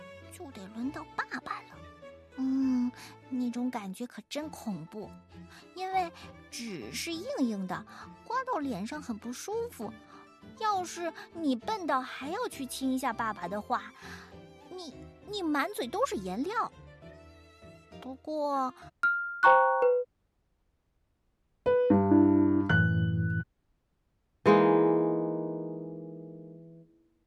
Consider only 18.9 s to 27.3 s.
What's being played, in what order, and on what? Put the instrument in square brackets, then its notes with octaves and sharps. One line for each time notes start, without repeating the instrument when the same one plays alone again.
[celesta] F6
C5 G5 A#5 C#6 F#6
B4
[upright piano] B4
G2
[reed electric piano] D4 E4
[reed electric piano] F#2 A2 E3 [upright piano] F#6
[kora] E3 G#3 A#3 D#4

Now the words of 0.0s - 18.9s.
就得轮到爸爸了。嗯，那种感觉可真恐怖，因为纸是硬硬的，刮到脸上很不舒服。要是你笨到还要去亲一下爸爸的话，你你满嘴都是颜料。不过，